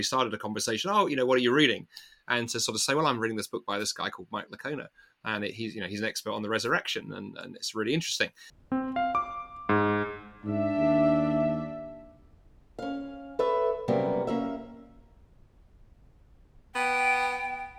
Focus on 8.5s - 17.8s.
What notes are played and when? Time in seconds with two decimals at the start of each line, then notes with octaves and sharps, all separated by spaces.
8.72 C4
8.96 F5
9.15 D6
9.69 G#2
10.45 G#2 D4 E5
10.77 D#2
12.79 C#4 F5
13.39 A4 B4 C#5 E5
13.88 C3 F#3 G3 A#3 B3 C#4
14.27 A#3 C#4 E5
16.75 B3 G5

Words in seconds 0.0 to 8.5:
started a conversation. Oh, you know what are you reading? And to sort of say, well, I'm reading this book by this guy called Mike Licona, and it, he's you know he's an expert on the resurrection, and, and it's really interesting.